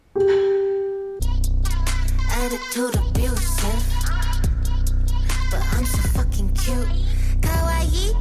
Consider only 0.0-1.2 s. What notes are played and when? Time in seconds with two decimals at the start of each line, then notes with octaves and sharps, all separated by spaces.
0.15 G4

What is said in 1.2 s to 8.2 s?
Attitude abusive. But I'm so fucking cute. Kawaii,